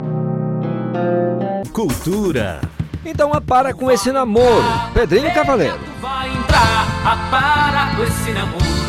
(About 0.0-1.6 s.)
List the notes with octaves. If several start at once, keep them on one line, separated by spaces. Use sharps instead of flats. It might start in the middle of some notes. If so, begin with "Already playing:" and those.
Already playing: B2 D#3 F#3 A3 C4 D#4
E3
F3
G3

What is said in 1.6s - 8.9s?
Cultura. Então para com esse namoro, Pedrinho Cavaleiro. Vai entrar a para com esse namoro